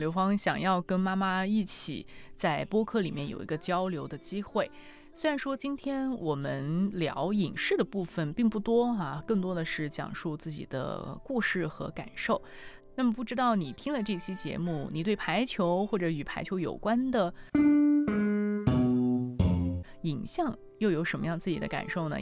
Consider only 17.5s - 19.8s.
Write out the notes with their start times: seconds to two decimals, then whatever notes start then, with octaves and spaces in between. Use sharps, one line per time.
17.55 D4
18.08 G#3
18.67 B2
19.39 F2